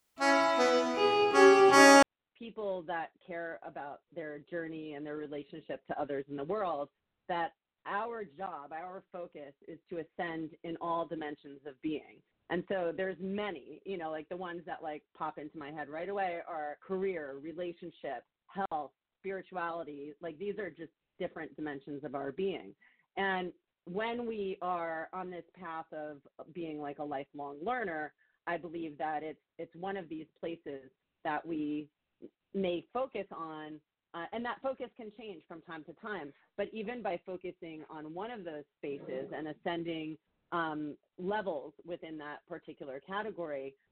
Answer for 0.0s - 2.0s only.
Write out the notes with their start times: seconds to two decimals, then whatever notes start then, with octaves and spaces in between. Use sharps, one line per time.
0.20 C#4 E4
0.58 B3
0.96 G#4
1.33 C#4 G4
1.71 C#4 D#4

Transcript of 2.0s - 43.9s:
people that care about their journey and their relationship to others in the world, that our job, our focus is to ascend in all dimensions of being. And so there's many, you know, like the ones that like pop into my head right away are career, relationship, health, spirituality. Like these are just different dimensions of our being. And when we are on this path of being like a lifelong learner, I believe that it's it's one of these places that we may focus on uh, and that focus can change from time to time. But even by focusing on one of those spaces and ascending um, levels within that particular category,